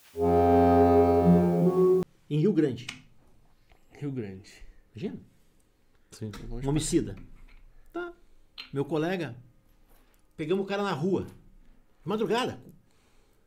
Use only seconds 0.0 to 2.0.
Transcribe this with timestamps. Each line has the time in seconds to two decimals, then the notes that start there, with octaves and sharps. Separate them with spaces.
0.16 F2 G#4
1.24 F3
1.64 F#4